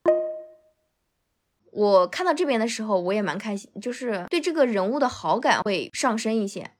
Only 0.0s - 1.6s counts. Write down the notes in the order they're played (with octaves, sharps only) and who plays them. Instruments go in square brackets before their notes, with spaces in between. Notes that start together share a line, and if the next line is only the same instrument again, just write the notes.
[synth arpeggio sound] F4 D#5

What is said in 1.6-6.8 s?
我看到这边的时候，我也蛮开心，就是对这个人物的好感会上升一些。